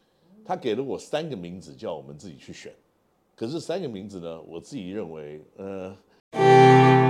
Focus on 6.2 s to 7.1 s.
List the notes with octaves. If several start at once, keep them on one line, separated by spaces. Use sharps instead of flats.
C3 E3 A3 G4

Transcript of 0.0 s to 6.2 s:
他给了我三个名字，叫我们自己去选。可是三个名字呢，我自己认为，呃，